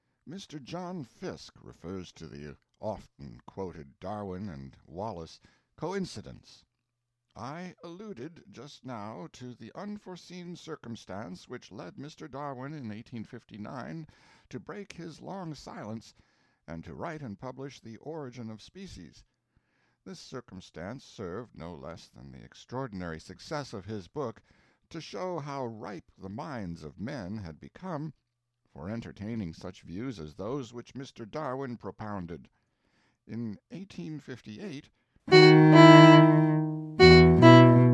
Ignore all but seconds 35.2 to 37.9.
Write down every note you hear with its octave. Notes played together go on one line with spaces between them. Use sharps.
D#3 F#4
E4
E2 F#4
B2 E4